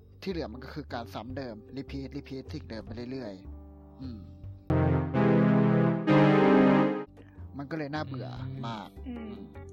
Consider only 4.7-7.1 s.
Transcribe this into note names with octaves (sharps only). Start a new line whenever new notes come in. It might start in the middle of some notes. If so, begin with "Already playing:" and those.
Already playing: F2 C3 D#3
C3 E3 G#3
D3 G3 C4 D#4 G#4